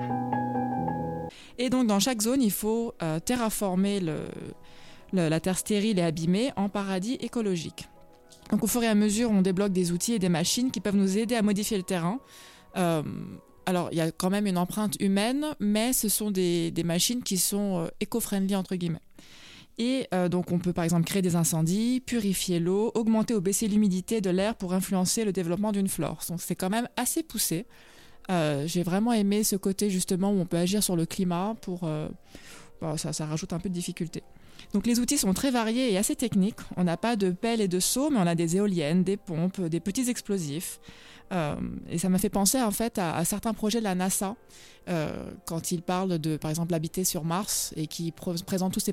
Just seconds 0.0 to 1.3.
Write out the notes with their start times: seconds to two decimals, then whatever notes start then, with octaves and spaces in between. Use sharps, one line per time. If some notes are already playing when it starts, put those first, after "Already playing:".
Already playing: B2 G#5
0.10 B3 G5
0.33 B2 G#5
0.54 B3 G5
0.71 G5
0.77 E2
0.88 G#5
0.99 E2